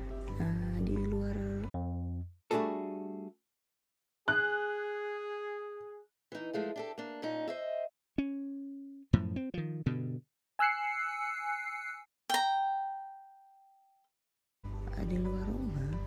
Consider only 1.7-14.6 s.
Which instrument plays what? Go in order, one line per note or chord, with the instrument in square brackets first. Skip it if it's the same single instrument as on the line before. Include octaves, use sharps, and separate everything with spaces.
[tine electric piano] F2
[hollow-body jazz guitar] G3 A3 D4 F#4 G#4 A4
[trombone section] G#4 [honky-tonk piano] F#6
[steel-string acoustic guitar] E3 D#4
F3 G#3 A3 F4
D4 G4 A4
A#3 D4
A#2 C#4 D#4
C5 D#5 E5
[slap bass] C#4
F#2 A2 F3
C4
D#3 F3
G2 B2 D3
[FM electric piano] G#5 E6 F#6 C7 C#7
[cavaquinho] G5 A#5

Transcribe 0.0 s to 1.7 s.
uh, di luar